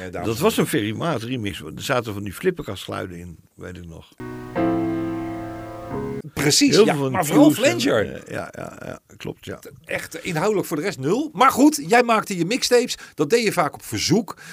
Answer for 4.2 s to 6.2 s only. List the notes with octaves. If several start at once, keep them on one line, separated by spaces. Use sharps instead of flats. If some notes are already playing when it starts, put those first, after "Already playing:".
Already playing: B2 D#4 F#4
A2 F3 A3 C4 E4
C#2 B2 G#3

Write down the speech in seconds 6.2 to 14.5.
Precies, Heel ja, van maar vooral en- Flanger. eh, Ja, ja, ja, klopt, ja. Echt inhoudelijk voor de rest nul. Maar goed, jij maakte je mixtapes. Dat deed je vaak op verzoek.